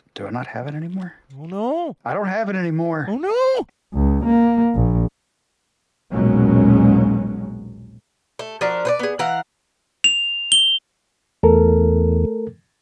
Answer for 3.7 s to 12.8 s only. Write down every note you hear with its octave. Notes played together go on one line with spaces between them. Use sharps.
C#2
A#3
A#1
A#1 D#2 B2 F#3 G#3 C#4
A3
F3 D4 F#4 A#4
B4 C5 D5
B3 G#4
E3 F5 F#5 A#5
F7
G7
E2 A3 A4 A#4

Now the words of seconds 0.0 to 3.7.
do I not have it anymore? Oh no! I don't have it anymore. Oh no!